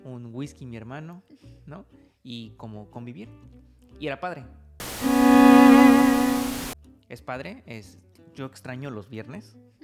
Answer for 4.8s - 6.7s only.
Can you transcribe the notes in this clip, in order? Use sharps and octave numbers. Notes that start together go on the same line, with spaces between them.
B3 C#4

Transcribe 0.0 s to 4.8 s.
Un whisky mi hermano, ¿no? Y como convivir. Y era padre.